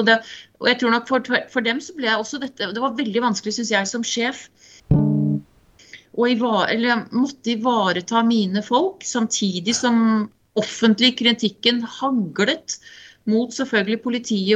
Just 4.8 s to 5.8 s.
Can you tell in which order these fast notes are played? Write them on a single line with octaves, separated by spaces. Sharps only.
D3 F#3 D4 G#3